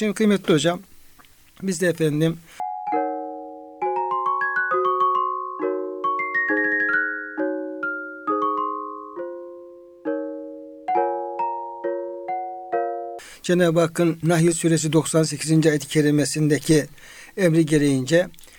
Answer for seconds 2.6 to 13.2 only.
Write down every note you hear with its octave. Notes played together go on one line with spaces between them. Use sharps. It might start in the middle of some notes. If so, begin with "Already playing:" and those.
Already playing: F#5 G#5
G#5
D#4 A#4 C#5 F#5
F#4 C5 G#5
A#5
C6
C#6
G#6
F#6
F#4 C5 D#6
C#6
C#6
C6
D#4 F#4 A#4 C#5
C#6
C7
A#6
D#4 G#4 C5 G#6
A#6
G#6
A#6
G#6
F6
F#6
D#4 F#4 C#5
F6
D#4 G#4 C5 D#6
C#6
C6
F4 C5
D#4 A#4 C#5
F#5
F4 A#4 C#5 G#5
A#5
F4 A#4 C#5
F#5
F4 A#4 C#5 F5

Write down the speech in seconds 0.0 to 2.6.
Şimdi kıymetli hocam biz de efendim